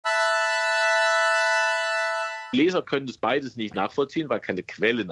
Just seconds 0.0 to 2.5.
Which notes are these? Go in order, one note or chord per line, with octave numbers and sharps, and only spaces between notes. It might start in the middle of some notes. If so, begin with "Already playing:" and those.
E5 A5 B5 E6 F#6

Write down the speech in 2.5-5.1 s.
Leser können das beides nicht nachvollziehen, weil keine Quellen